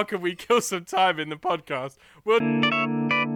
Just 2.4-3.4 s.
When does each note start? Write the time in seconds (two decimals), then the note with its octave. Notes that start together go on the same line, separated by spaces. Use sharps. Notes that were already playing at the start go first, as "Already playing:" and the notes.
Already playing: D3 A#3 E4
2.63 D5
2.72 C#5 E5
3.11 B4 D5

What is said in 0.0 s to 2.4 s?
can we kill some time in the podcast? We'll